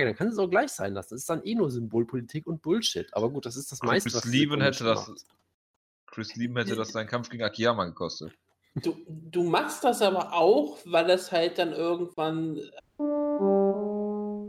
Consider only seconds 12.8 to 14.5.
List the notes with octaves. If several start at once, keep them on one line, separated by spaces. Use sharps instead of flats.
D4
G3
G#3